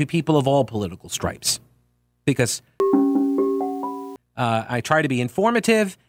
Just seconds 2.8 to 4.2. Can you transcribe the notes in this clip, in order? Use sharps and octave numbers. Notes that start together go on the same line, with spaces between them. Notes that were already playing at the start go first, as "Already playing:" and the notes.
Already playing: G4
C#4
C#4
G4
F#5
B5